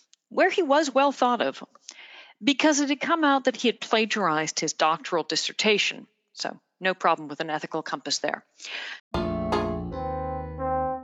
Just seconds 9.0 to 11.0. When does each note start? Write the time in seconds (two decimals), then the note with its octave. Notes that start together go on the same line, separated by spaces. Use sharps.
9.14 A#1 F2 A3 F4
9.52 F4 G#4
9.92 D#2 C4 B4
10.59 C4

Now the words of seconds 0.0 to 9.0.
where he was well thought of, because it had come out that he had plagiarized his doctoral dissertation. So, no problem with an ethical compass there.